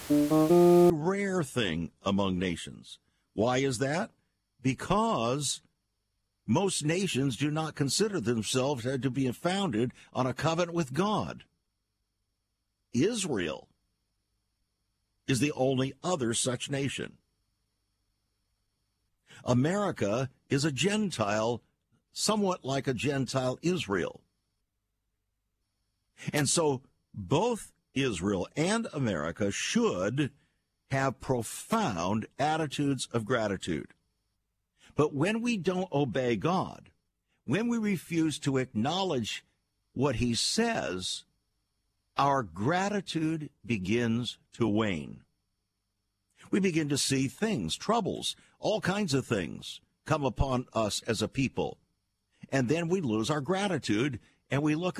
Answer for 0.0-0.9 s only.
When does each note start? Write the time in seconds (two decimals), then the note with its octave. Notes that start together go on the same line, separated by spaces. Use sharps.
0.10 D3
0.30 D#3
0.50 F3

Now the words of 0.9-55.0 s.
rare thing among nations. Why is that? Because most nations do not consider themselves to be founded on a covenant with God. Israel is the only other such nation. America is a Gentile, somewhat like a Gentile Israel. And so both Israel and America should have profound attitudes of gratitude. But when we don't obey God, when we refuse to acknowledge what he says, our gratitude begins to wane. We begin to see things, troubles, all kinds of things come upon us as a people. And then we lose our gratitude and we look